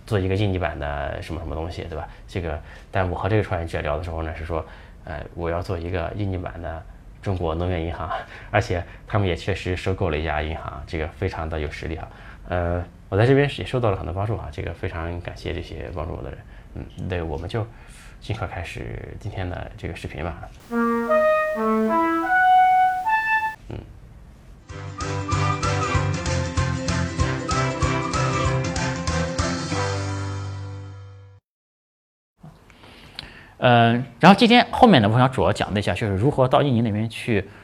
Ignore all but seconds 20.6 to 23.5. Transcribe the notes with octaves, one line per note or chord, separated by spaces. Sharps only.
A#3
D#5
A3
E4
F#5
A5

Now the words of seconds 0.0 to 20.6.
做一个印尼版的什么什么东西，对吧？这个，但我和这个创业者聊的时候呢，是说，呃，我要做一个印尼版的中国能源银行，而且他们也确实收购了一家银行，这个非常的有实力哈。呃，我在这边也受到了很多帮助哈，这个非常感谢这些帮助我的人。嗯，对，我们就尽快开始今天的这个视频吧。